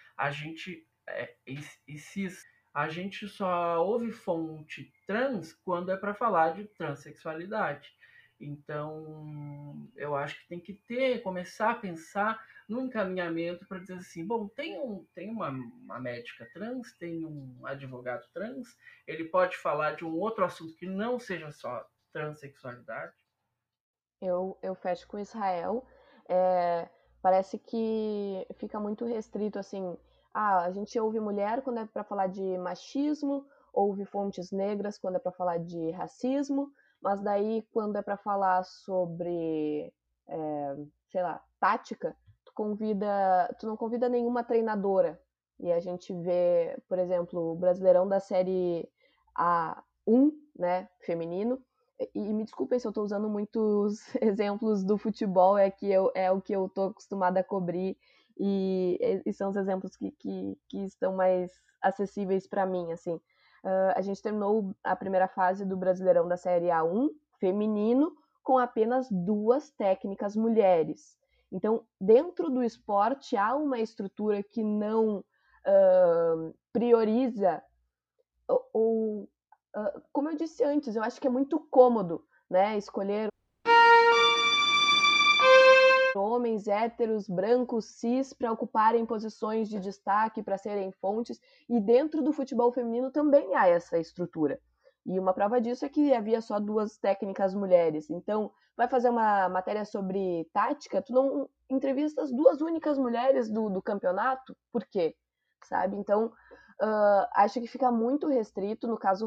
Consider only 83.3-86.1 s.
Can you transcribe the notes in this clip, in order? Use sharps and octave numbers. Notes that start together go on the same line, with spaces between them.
A#4
D6
C5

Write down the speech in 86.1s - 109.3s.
homens héteros, brancos, cis para ocuparem posições de destaque, para serem fontes, e dentro do futebol feminino também há essa estrutura. E uma prova disso é que havia só duas técnicas mulheres. Então, vai fazer uma matéria sobre tática, tu não entrevista as duas únicas mulheres do, do campeonato? Por quê? Sabe? Então, uh, acho que fica muito restrito. No caso